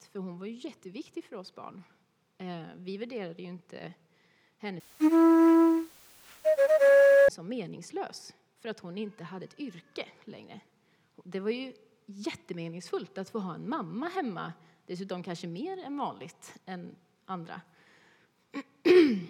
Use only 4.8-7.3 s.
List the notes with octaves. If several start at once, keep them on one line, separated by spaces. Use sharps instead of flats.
D#4
E4
D#5
C#5
D#5
C#5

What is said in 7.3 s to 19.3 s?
som meningslös för att hon inte hade ett yrke längre. Det var ju jättemeningsfullt att få ha en mamma hemma, dessutom kanske mer än vanligt än andra.